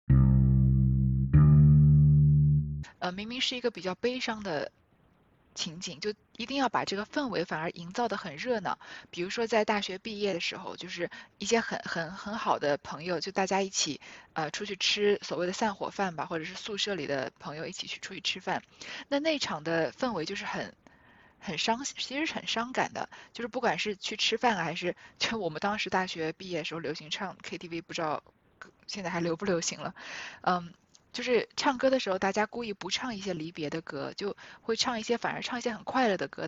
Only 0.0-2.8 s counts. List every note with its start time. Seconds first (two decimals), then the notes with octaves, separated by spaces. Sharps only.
0.10 C2
1.34 D2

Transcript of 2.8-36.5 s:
呃明明是一个比较悲伤的情景，就一定要把这个氛围反而营造的很热闹。比如说在大学毕业的时候，就是一些很很很好的朋友，就大家一起呃出去吃所谓的散伙饭吧，或者是宿舍里的朋友一起去出去吃饭，那那场的氛围就是很很伤，其实很伤感的。就是不管是去吃饭啊，还是 就我们当时大学毕业的时候流行唱 KTV，不知道。现在还流不流行了？嗯，就是唱歌的时候，大家故意不唱一些离别的歌，就会唱一些，反而唱一些很快乐的歌。